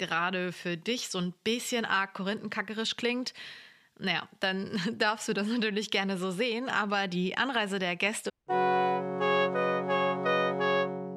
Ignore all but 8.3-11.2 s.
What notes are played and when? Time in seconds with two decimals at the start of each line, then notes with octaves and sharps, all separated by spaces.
8.49 C#3 F#3 F#4 B4
9.19 G#4 C#5
9.54 B4 D#5
9.89 G#4 C#5
10.25 B4 D#5
10.59 G#4 C#5